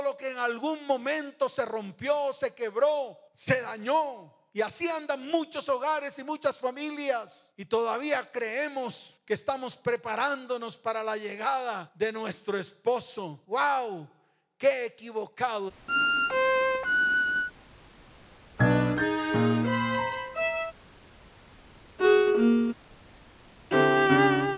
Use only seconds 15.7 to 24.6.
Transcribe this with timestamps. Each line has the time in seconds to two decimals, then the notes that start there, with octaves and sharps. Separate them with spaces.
15.90 F6
16.33 C5
16.86 F#6
18.59 B1 B2 D4 B4 G#6
18.98 D#4 G#4 G6 A6
19.34 A#2
19.65 C5 B5
19.98 A#5
20.36 E5
22.00 F#4 G#4
22.37 A#3
23.72 D3 C4 E4 G4
24.09 C#3 D4